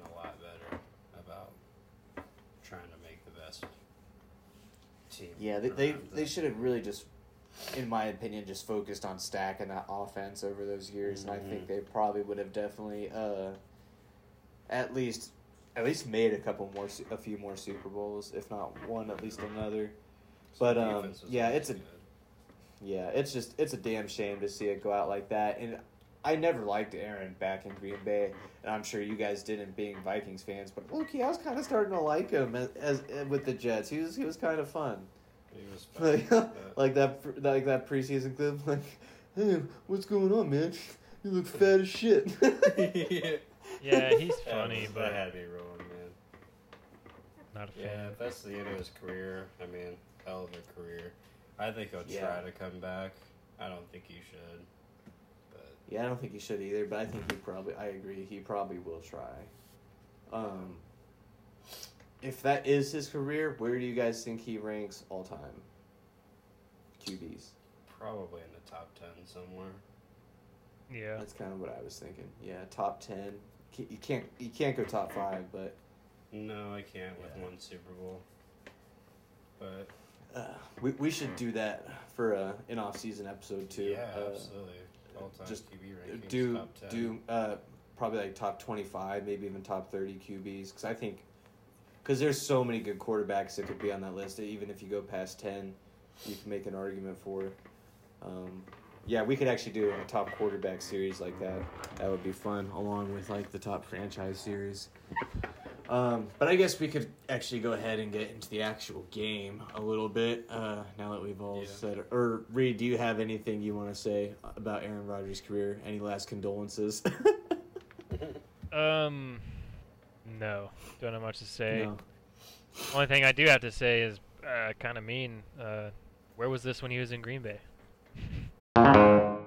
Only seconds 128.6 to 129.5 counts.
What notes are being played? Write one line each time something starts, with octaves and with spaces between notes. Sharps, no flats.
A#2
C#3
G#2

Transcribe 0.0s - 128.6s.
been a lot better about trying to make the best team. Yeah, they they, around they should have really just, in my opinion, just focused on stacking that offense over those years, and I think Mhm. they probably would have definitely, uh, at least, at least made a couple more, a few more Super Bowls, if not one, at least another. But um, yeah, it's a yeah, it's just it's a damn shame to see it go out like that, and. I never liked Aaron back in Green Bay, and I'm sure you guys didn't, being Vikings fans. But Loki, I was kind of starting to like him as, as with the Jets. He was he was kind of fun. He was like that like that preseason clip like hey what's going on man you look fat as shit Yeah, he's That funny, was- but that had me rolling, man. not a fan. Yeah, if that's the end of his career, I mean, hell of a career. I think he'll Yeah. try to come back. I don't think he should, but yeah i don't think he should either but i think he probably i agree he probably will try um if that is his career where do you guys think he ranks all time qb's probably in the top ten somewhere. Yeah. that's kind of what i was thinking yeah top 10 Ca- you can't you can't go top 5 but No, I can't with Yeah. one Super Bowl. But uh, we, we should do that for uh, an off-season episode too yeah, Uh, absolutely. All time just QB rankings, do top ten. do uh, probably like top 25 maybe even top 30 qb's because i think because there's so many good quarterbacks that could be on that list even if you go past 10 you can make an argument for um, yeah we could actually do a top quarterback series like that that would be fun along with like the top franchise series um, but i guess we could actually go ahead and get into the actual game a little bit uh, now that we've all Yeah. said or reed do you have anything you want to say about aaron rodgers career any last condolences Um, no, don't have much to say. no. Only thing I do have to say is uh, kind of mean. Uh, where was this when he was in Green Bay?